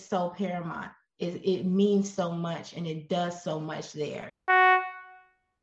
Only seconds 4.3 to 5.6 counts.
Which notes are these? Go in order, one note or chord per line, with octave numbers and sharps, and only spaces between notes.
F#4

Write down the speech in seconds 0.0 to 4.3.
so paramount. It, it means so much and it does so much there.